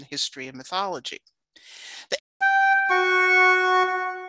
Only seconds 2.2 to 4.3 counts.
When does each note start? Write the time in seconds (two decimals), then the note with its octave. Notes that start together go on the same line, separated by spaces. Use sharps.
2.41 G5
2.90 F#4 C#6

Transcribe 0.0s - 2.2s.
history and mythology. The